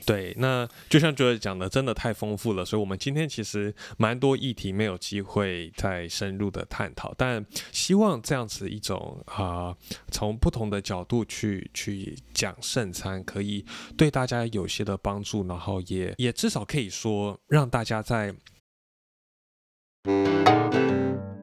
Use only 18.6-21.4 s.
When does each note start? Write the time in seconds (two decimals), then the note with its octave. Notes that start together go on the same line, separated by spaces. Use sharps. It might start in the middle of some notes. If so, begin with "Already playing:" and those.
20.07 G2
20.25 D#2 E3
20.46 A#2 D3 D#4 G#4 F#5
20.72 C3 E3 A3 E5
20.88 G2